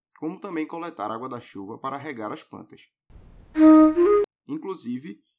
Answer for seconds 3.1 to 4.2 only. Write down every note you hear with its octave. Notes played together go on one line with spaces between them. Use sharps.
D#4
F4
G#4